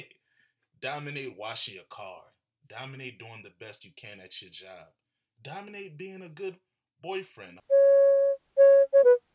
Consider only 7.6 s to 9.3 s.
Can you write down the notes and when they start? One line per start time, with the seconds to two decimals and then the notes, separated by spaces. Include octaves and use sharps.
7.70 C#5
8.58 C#5
8.93 C#5
9.04 B4